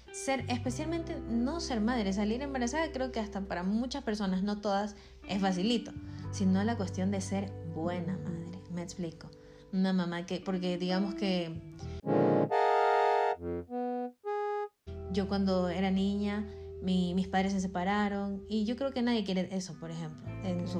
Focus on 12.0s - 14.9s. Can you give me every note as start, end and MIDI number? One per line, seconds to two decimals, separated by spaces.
12.05 12.43 46
12.05 12.43 50
12.05 12.43 51
12.05 12.43 53
12.05 12.43 56
12.05 12.43 61
12.51 13.31 68
12.51 13.31 70
12.51 13.31 75
12.51 13.31 77
12.51 13.31 78
12.51 13.31 81
13.36 13.60 41
13.70 14.05 59
14.26 14.63 68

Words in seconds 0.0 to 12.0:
ser, especialmente no ser madre, salir embarazada creo que hasta para muchas personas, no todas, es facilito, sino la cuestión de ser buena madre, me explico. Una mamá que, porque digamos que